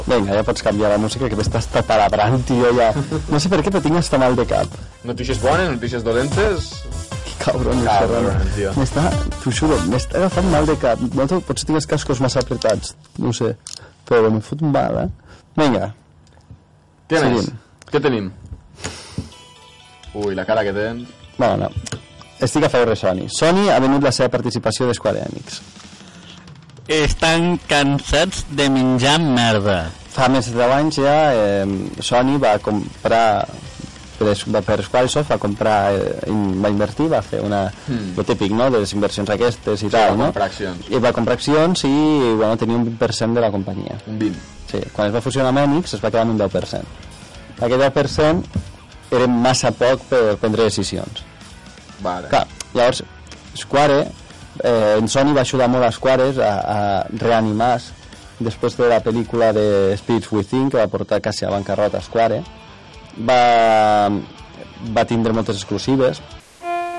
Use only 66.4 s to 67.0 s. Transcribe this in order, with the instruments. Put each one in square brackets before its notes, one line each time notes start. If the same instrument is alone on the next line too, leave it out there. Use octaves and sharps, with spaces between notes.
[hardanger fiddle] F4